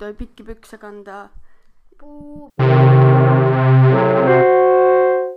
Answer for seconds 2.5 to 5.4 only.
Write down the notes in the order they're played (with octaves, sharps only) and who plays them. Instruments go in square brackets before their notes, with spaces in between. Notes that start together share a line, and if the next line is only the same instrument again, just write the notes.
[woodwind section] D#2 A2 D#3 [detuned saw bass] C3
[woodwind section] A2 C#3 F#3
F#4 C5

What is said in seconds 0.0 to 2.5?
tohi pikki pükse kanda? puu,